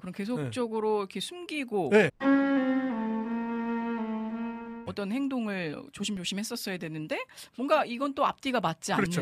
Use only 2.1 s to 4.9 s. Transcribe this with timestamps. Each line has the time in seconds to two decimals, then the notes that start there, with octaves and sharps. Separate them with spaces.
2.22 C#4
2.57 C4
2.92 A3
3.28 A#3
3.98 A3
4.34 A#3